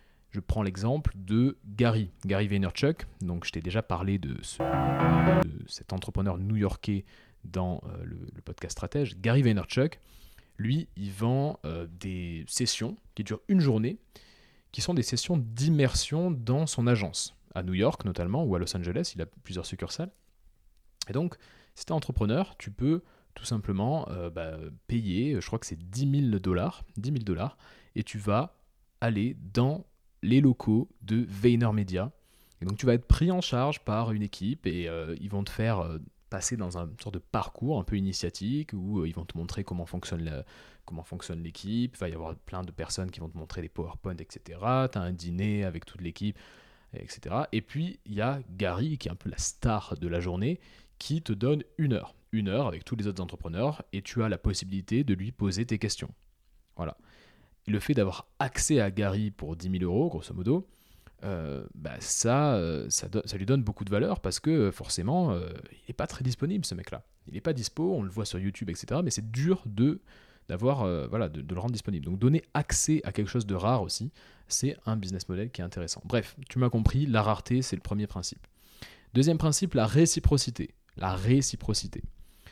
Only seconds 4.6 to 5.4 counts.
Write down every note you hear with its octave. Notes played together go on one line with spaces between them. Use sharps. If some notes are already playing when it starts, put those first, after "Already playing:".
Already playing: C#2 E3 B4 C#5
C#2
E2 B4
F#3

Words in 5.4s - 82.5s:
cet entrepreneur new-yorkais dans euh, le, podcast Stratège. Gary Vaynerchuk, lui, il vend euh, des sessions qui durent une journée, qui sont des sessions d'immersion dans son agence, à New York notamment, ou à Los Angeles. Il a plusieurs succursales. Et donc, si tu es entrepreneur, tu peux tout simplement euh, bah, payer, je crois que c'est 10 000 dollars, 10 dollars, et tu vas aller dans les locaux de VaynerMedia. Et donc tu vas être pris en charge par une équipe et euh, ils vont te faire euh, passer dans un sorte de parcours un peu initiatique où ils vont te montrer comment fonctionne comment fonctionne l'équipe. Il va y avoir plein de personnes qui vont te montrer des PowerPoint, etc. Tu as un dîner avec toute l'équipe, etc. Et puis il y a Gary qui est un peu la star de la journée qui te donne une heure une heure avec tous les autres entrepreneurs et tu as la possibilité de lui poser tes questions. Voilà. le fait d'avoir accès à Gary pour 10 000 euros, grosso modo, euh, bah ça, euh, ça, lui donne beaucoup de valeur parce que forcément, euh, il n'est pas très disponible ce mec-là. Il n'est pas dispo, on le voit sur YouTube, etc. Mais c'est dur de, le rendre disponible. Donc donner accès à quelque chose de rare aussi, c'est un business model qui est intéressant. Bref, tu m'as compris, la rareté, c'est le premier principe. Deuxième principe, la réciprocité. La réciprocité